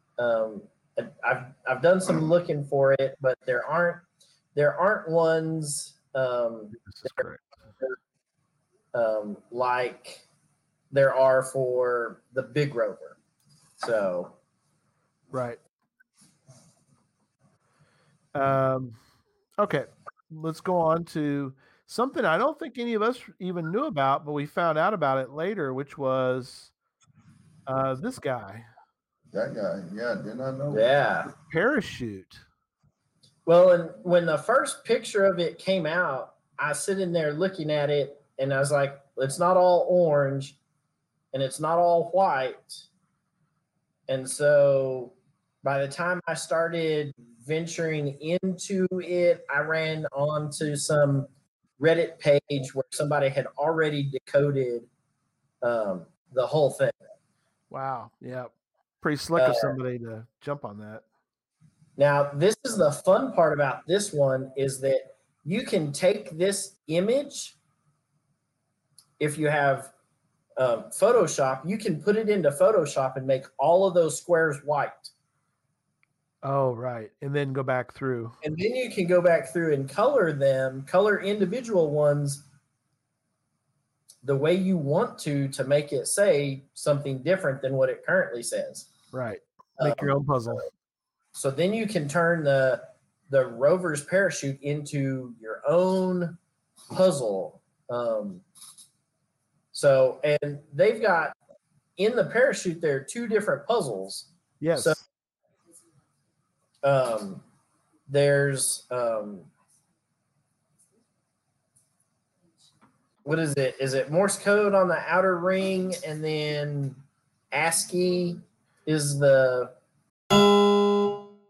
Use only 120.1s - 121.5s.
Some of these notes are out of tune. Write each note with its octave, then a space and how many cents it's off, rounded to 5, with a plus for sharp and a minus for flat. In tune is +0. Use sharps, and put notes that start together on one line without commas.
G#3 -35 E5 +30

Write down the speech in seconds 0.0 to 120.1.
Um, I- I've I've done some looking for it, but there aren't there aren't ones um, This is correct. um, like there are for the big rover. So Right. Um, okay, let's go on to something I don't think any of us even knew about, but we found out about it later, which was uh, this guy, That guy, yeah, did not know. yeah. parachute. Well, and when the first picture of it came out, I was sitting there looking at it, and I was like, "It's not all orange, and it's not all white." And so, by the time I started venturing into it, I ran onto some Reddit page where somebody had already decoded um, the whole thing. Wow. Yeah. Pretty slick of Uh, somebody to jump on that. Now, this is the fun part about this one is that you can take this image if you have um, Photoshop, you can put it into Photoshop and make all of those squares white. Oh, right. And then go back through. And then you can go back through and color them, color individual ones the way you want to to make it say something different than what it currently says. Right. Make your Um, own puzzle. So then you can turn the the rover's parachute into your own puzzle. Um, so and they've got in the parachute there two different puzzles. Yes. so- Um, there's um, what is it? Is it Morse code on the outer ring, and then ASCII is the